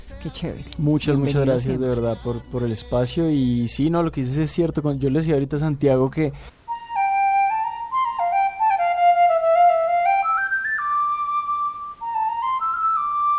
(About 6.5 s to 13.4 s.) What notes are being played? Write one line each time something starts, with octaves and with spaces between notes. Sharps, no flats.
A#5
G5
A5
A#5
C6
A#5
F5
G5
A5
G5
F5
F5
F5
E5
E5
F5
E5
F5
G5
E6
G6
G6
A6
D6
A#5
A5
A#5
C6
E6
F6
E6
D6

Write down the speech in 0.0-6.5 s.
Qué chévere. Muchas, muchas Bienvenido gracias siempre. de verdad por, por el espacio. Y sí, no, lo que dices es cierto. Yo le decía ahorita a Santiago que